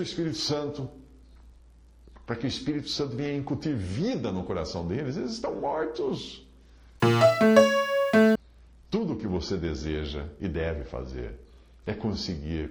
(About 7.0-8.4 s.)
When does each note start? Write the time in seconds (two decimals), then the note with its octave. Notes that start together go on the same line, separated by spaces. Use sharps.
7.02 A#2
7.21 E5
7.41 A3
7.56 C#5
8.13 A3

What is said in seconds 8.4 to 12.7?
Tudo o que você deseja e deve fazer é conseguir